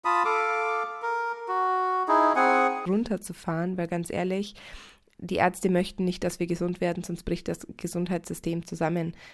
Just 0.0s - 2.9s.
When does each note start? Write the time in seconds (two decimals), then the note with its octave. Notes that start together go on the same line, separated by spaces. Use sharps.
0.05 F4 A5 B5 D#6
0.25 A4 F5 D6
1.02 A#4
1.48 F#4
2.08 D#4 E4 G#4
2.36 C4 G#4 F#5 G#5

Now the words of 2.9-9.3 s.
runterzufahren, weil ganz ehrlich, die Ärzte möchten nicht, dass wir gesund werden, sonst bricht das Gesundheitssystem zusammen.